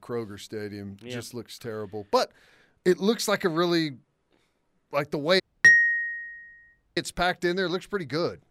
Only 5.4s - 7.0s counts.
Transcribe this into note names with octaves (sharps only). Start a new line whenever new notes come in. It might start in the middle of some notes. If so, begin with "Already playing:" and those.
A#6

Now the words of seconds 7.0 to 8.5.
it's packed in there. It looks pretty good,